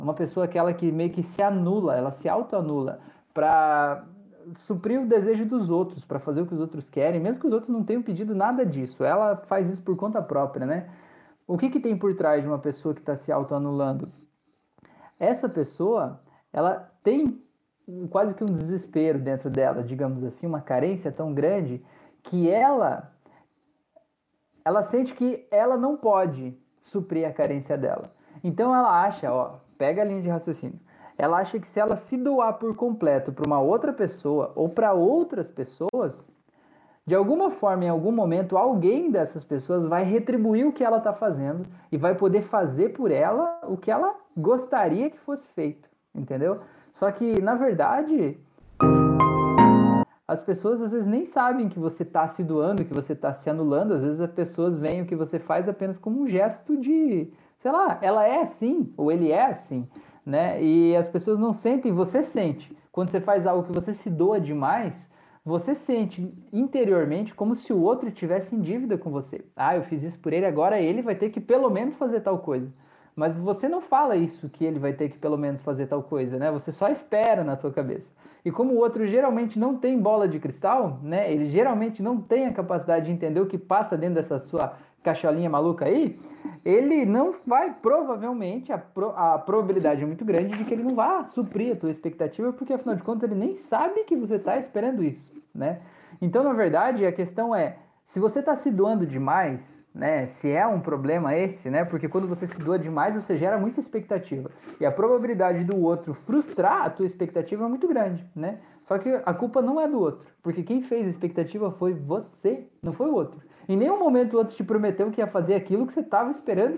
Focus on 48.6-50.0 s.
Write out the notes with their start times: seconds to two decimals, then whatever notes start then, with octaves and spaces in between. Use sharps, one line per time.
48.80 F2 C3 D#3 D#6
49.20 C6
49.58 A#2 G#3 C4 A#5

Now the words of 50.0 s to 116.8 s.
as pessoas às vezes nem sabem que você está se doando, que você está se anulando. Às vezes as pessoas veem o que você faz apenas como um gesto de, sei lá, ela é assim ou ele é assim, né? E as pessoas não sentem, você sente. Quando você faz algo que você se doa demais, você sente interiormente como se o outro tivesse em dívida com você. Ah, eu fiz isso por ele, agora ele vai ter que pelo menos fazer tal coisa. mas você não fala isso que ele vai ter que pelo menos fazer tal coisa, né? Você só espera na tua cabeça. E como o outro geralmente não tem bola de cristal, né? Ele geralmente não tem a capacidade de entender o que passa dentro dessa sua cacholinha maluca aí, ele não vai, provavelmente, a, pro, a probabilidade é muito grande de que ele não vá suprir a tua expectativa, porque afinal de contas ele nem sabe que você está esperando isso, né? Então, na verdade, a questão é, se você está se doando demais, né? Se é um problema esse, né? Porque quando você se doa demais, você gera muita expectativa. E a probabilidade do outro frustrar a tua expectativa é muito grande, né? Só que a culpa não é do outro, porque quem fez a expectativa foi você, não foi o outro. Em nenhum momento o outro te prometeu que ia fazer aquilo que você estava esperando